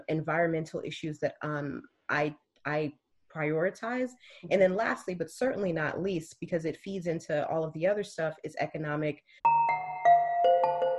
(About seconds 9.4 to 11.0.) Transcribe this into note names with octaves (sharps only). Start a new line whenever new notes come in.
A#5
F#5
F5
C5
A5
C5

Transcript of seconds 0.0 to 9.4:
environmental issues that um, I I prioritize. And then lastly, but certainly not least, because it feeds into all of the other stuff, is economic